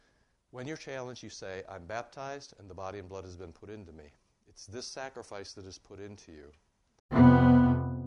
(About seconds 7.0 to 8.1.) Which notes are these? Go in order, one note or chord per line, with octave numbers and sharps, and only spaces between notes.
F2 C3 B3